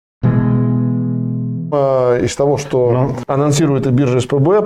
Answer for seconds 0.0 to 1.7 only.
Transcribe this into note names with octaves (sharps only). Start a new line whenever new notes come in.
B2 E3 G#3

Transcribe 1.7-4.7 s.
э, из того, что. Ну. анонсирует и биржа СПБ,